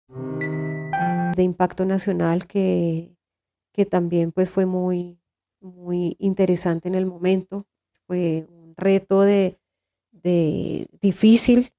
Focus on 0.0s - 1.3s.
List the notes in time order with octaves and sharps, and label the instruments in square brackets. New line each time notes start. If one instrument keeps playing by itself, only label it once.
[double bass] C3 D#3
[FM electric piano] B6
[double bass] F3 [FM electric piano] G5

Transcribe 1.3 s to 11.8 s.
de impacto nacional que, que también pues fue muy, muy interesante en el momento. Fue un reto de, de difícil